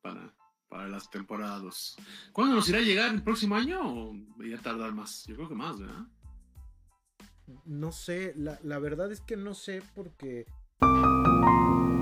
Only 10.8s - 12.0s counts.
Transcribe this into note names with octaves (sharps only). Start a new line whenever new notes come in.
C2 D6
D#6
A#2 F3 D#6
A#5
C6
C2